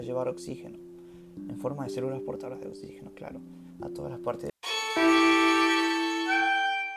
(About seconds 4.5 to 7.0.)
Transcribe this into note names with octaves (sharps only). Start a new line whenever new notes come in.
A4 C#6
E4 G4
G5